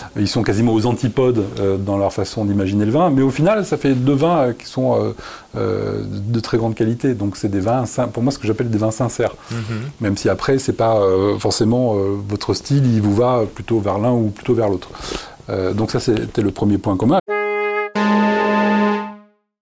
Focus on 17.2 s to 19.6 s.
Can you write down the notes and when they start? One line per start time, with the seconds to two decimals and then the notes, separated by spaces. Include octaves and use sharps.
17.29 G#3 G#4
17.95 C2 F#2 G#3 A5